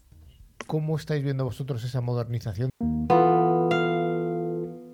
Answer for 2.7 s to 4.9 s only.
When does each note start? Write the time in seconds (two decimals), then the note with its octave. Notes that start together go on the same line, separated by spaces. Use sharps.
2.81 D#2 A#3
3.10 E3 B3 F4 A4
3.71 F5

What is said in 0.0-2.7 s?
¿cómo estáis viendo vosotros esa modernización